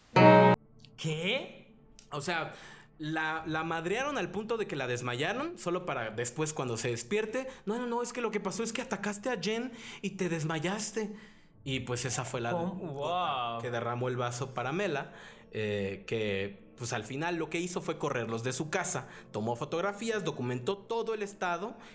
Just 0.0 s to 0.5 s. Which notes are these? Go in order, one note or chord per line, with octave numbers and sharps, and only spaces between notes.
B2 F#3 G#3 D#4